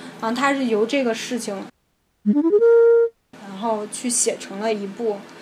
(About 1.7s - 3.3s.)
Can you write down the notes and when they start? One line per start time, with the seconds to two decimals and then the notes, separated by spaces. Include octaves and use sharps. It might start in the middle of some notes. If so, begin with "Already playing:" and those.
2.26 G#3
2.34 D4
2.43 E4
2.51 G#4
2.60 A#4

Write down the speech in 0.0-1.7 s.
然后他是由这个事情，